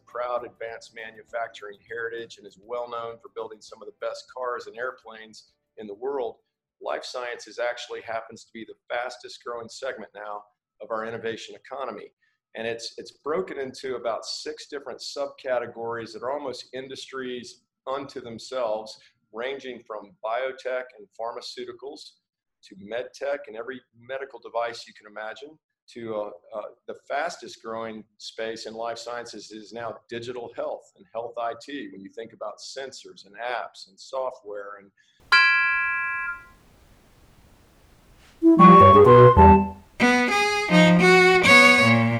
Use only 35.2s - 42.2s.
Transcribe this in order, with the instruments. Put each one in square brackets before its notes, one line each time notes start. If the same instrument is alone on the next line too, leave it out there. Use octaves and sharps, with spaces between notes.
[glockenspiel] C6 F6 G#6 B6 D7 E7
[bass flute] E4
[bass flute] F3 [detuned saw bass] G3 [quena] C#6
[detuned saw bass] G2 [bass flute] C#5
[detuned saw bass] G2 [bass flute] G#4
[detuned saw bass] B2 [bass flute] B4 [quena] C6
[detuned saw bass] E2 [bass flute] G3 [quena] A5
[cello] B3
G#4
F3 D#4
F#4
B3 C#5
A#2